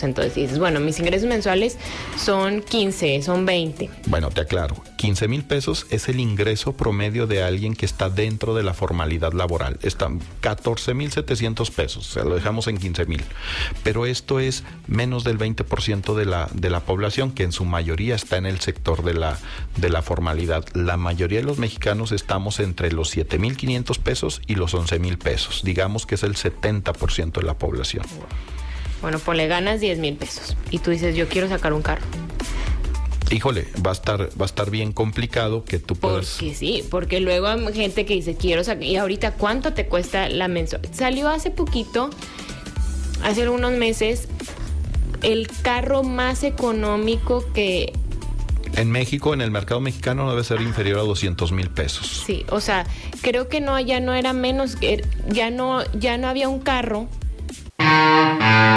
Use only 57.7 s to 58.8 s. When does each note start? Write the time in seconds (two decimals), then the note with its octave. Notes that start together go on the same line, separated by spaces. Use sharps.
57.80 D#3
58.40 A2